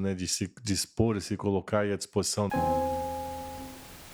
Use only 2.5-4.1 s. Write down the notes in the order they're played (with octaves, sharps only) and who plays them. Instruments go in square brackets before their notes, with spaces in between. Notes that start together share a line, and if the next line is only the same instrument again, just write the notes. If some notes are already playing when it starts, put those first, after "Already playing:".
[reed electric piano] E2 C4 G#5